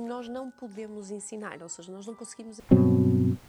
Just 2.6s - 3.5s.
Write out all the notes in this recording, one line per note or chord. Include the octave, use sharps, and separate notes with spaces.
G2 B2 F#3 C4